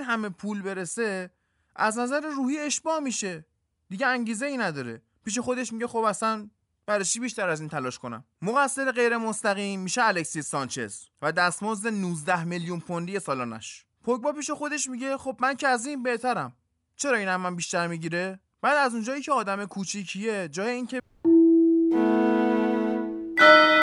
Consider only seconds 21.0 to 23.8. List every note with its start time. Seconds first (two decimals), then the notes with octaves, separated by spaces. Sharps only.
21.25 E4
21.93 A3 B3
23.38 D#4 D#5 E6 F#6 B6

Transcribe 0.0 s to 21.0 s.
همه پول برسه از نظر روحی اشباع میشه. دیگه انگیزه ای نداره. پیش خودش میگه خب اصلا برای چی بیشتر از این تلاش کنم؟ مقصر غیر مستقیم میشه الکسیس سانچز و دستمزد 19 میلیون پوندی سالانش. پوگبا پیش خودش میگه خب من که از این بهترم. چرا این هم من بیشتر می‌گیره؟ بعد از اونجایی که آدم کوچیکیه جای اینکه